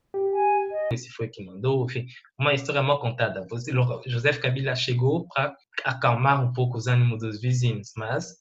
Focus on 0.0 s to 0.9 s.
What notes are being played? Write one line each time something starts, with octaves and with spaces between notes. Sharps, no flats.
G4
G#5
D#5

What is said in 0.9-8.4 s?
esse foi que mandou, enfim, uma história mal contada. José Kabila chegou para acalmar um pouco os ânimos dos vizinhos, mas,